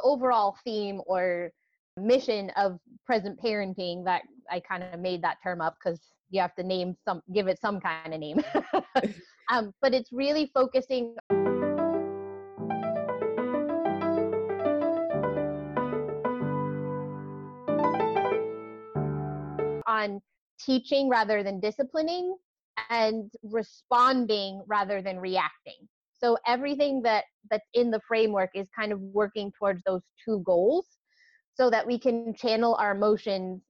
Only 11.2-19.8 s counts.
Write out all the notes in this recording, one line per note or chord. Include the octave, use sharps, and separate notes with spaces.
G2 E3 G3 G4
B3 B4
D4 D5
E4 E5
G4
A2 E3 G3
G5
E5
D5
B4
A4
B3 B4
D4 D5
E4 E5
G2 E3 G3 G4 G5
E4 E5
A4
A4
G4
E5
D4 D5
E4 E5
E5
D2 D3 G3 D5
B4
D4 D5
B3 B4
A4
A4
B3 B4
G2 D3 G3
A2 E3 G3 D4 D5
A5
B4 B5
G5
A4 A5
G4 G5
B4
A4
D2 D3 G3
A4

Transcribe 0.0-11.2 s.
overall theme or mission of present parenting that i kind of made that term up because you have to name some give it some kind of name. Um, but it's really focusing